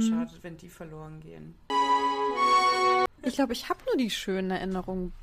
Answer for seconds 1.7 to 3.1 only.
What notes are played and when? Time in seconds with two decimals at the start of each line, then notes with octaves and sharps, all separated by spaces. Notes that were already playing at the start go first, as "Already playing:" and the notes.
Already playing: C#4 G#4 B5
2.37 B3 F#4 C#6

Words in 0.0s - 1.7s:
schade, wenn die verloren gehen.